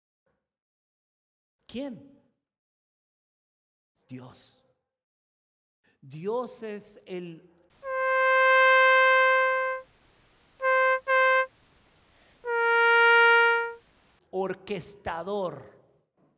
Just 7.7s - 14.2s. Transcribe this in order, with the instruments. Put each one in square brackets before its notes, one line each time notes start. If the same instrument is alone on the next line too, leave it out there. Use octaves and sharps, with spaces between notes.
[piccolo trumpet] C5
C5
C5
A#4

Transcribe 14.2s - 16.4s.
orquestador